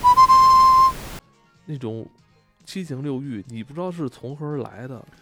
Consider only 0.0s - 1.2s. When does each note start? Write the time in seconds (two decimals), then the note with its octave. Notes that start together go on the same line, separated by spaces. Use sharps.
0.04 B5
0.17 C6
0.28 C6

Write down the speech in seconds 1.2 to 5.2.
那种七情六欲，你不知道是从何而来的，